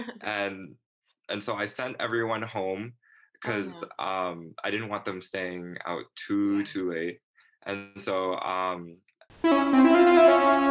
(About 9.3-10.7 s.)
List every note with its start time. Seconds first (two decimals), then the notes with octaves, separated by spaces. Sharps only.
9.44 E4
9.52 C#4
9.73 C4
9.85 E4
9.95 F4
10.06 F4
10.17 E4
10.28 C#4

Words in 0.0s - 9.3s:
And and so i sent everyone home because um, i didn't want them staying out too Yeah. too late. And so um,